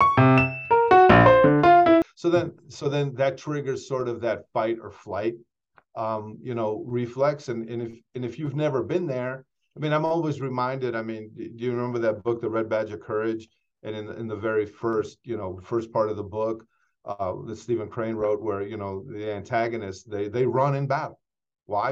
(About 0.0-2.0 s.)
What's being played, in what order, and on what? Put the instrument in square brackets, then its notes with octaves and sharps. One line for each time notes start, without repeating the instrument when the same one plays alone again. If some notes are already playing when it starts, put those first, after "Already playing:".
[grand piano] C#6
C3
E7
A#4
F#4
A#1
C5
D3
F4
E4